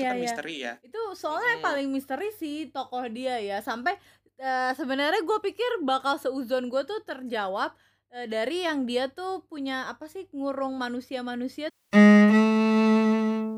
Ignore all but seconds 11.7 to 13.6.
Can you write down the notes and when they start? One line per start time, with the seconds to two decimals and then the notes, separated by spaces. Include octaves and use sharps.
11.92 G#3
12.31 A3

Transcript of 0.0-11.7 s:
iya, kan iya. misteri ya Itu soalnya Mm-mm. paling misteri sih tokoh dia ya sampai eh, sebenarnya gue pikir bakal seuzon gue tuh terjawab eh, dari yang dia tuh punya apa sih ngurung manusia-manusia